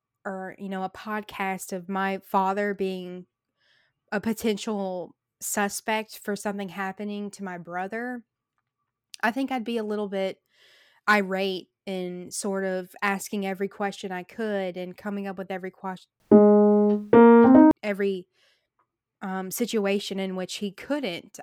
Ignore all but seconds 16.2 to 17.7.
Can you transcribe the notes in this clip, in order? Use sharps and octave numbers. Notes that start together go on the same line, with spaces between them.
G#3
A#3
C4
D#4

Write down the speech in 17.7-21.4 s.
every um, situation in which he couldn't.